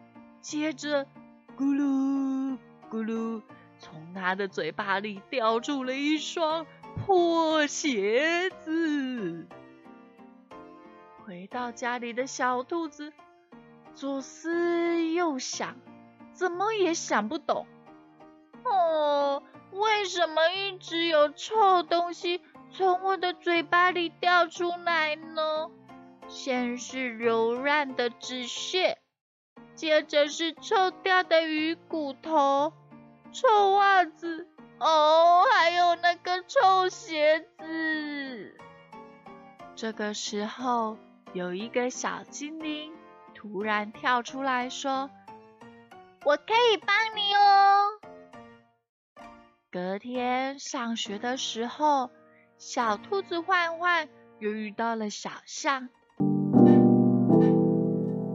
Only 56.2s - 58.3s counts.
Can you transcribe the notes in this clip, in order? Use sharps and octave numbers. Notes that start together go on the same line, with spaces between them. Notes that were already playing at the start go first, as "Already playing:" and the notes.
Already playing: D3 G3 A#3 D4
B2 G3 A#3 D4 F4
E3 G3 B3 E4 A4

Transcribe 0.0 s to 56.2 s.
接着咕噜咕噜，从他的嘴巴里掉出了一双破鞋子。回到家里的小兔子左思右想，怎么也想不懂，哦，为什么一直有臭东西从我的嘴巴里掉出来呢？先是柔软的纸屑，接着是臭掉的鱼骨头、臭袜子，哦，还有那个臭鞋子。这个时候，有一个小精灵突然跳出来说：“我可以帮你哦。”隔天上学的时候，小兔子焕焕又遇到了小象。